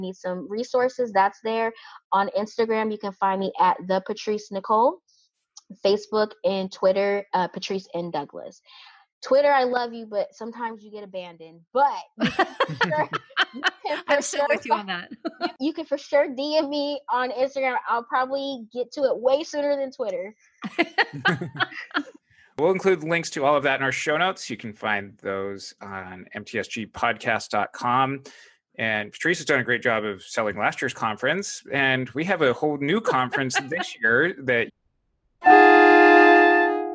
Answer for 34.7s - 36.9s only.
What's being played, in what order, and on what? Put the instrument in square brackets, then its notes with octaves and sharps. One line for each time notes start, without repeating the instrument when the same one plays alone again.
[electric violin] D#4 G#4 [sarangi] F4 [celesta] F#5 [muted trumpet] A5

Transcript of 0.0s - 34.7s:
need some resources. That's there. On Instagram, you can find me at the Patrice Nicole. Facebook and Twitter, uh, Patrice N. Douglas. Twitter, I love you, but sometimes you get abandoned. But you can for sure- you can for I'm still sure with you on that. you can for sure DM me on Instagram. I'll probably get to it way sooner than Twitter. We'll include links to all of that in our show notes. You can find those on mtsgpodcast.com. And Patrice has done a great job of selling last year's conference. And we have a whole new conference this year that